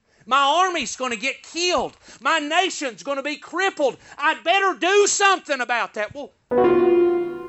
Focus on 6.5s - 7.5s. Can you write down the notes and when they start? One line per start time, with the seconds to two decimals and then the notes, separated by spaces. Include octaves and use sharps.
6.51 B3
6.58 F#4
6.64 F4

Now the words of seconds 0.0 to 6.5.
My army's going to get killed. My nation's going to be crippled. I'd better do something about that. Well,